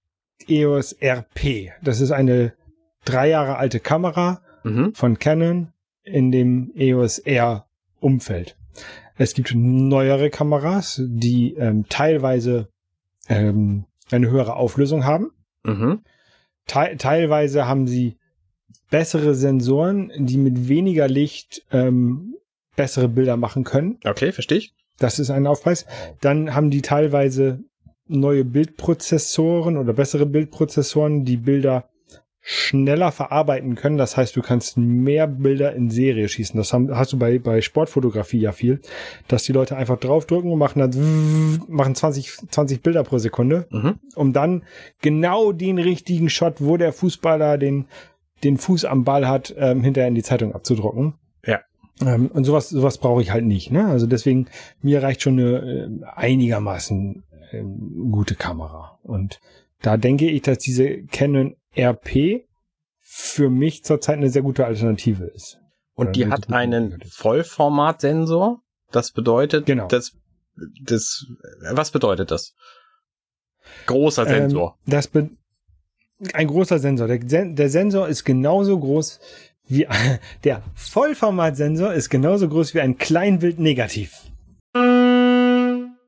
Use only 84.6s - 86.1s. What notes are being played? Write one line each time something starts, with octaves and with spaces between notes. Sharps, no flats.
B3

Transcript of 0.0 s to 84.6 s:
EOS RP. Das ist eine drei Jahre alte Kamera mhm. von Canon in dem EOS R Umfeld. Es gibt neuere Kameras, die ähm, teilweise ähm, eine höhere Auflösung haben. Mhm. Te teilweise haben sie bessere Sensoren, die mit weniger Licht ähm, bessere Bilder machen können. Okay, verstehe ich. Das ist ein Aufpreis. Dann haben die teilweise neue Bildprozessoren oder bessere Bildprozessoren, die Bilder schneller verarbeiten können. Das heißt, du kannst mehr Bilder in Serie schießen. Das hast du bei, bei Sportfotografie ja viel, dass die Leute einfach draufdrücken und machen dann machen 20, 20 Bilder pro Sekunde, mhm. um dann genau den richtigen Shot, wo der Fußballer den, den Fuß am Ball hat, ähm, hinterher in die Zeitung abzudrucken. Ähm, und sowas, sowas brauche ich halt nicht. Ne? Also deswegen, mir reicht schon eine äh, einigermaßen äh, gute Kamera. Und da denke ich, dass diese Canon RP für mich zurzeit eine sehr gute Alternative ist. Und die hat einen Vollformatsensor. Das bedeutet, genau. das, das, was bedeutet das? Großer Sensor. Ähm, das be ein großer Sensor. Der, der Sensor ist genauso groß wie der Vollformatsensor ist genauso groß wie ein Kleinbild negativ.